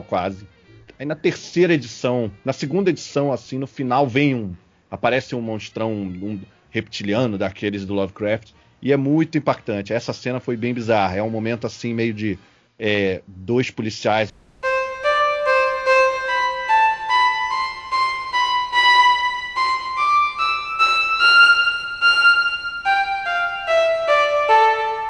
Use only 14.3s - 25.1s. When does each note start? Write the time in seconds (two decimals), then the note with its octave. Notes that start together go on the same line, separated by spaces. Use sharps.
14.64 C5
15.04 D5
15.46 C5
15.87 C5
16.28 B5
16.69 A5
17.10 B5
17.51 C6
17.92 C6
18.34 B5
18.74 B5
19.57 C6
19.98 D6
20.39 E6
20.80 E6
21.21 F6
22.03 F6
22.86 G5
23.26 F5
23.68 E5
24.08 D5
24.49 A4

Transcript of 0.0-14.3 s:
quase. Aí na terceira edição, na segunda edição, assim, no final vem um. Aparece um monstrão, um reptiliano daqueles do Lovecraft. E é muito impactante. Essa cena foi bem bizarra. É um momento assim, meio de é, dois policiais,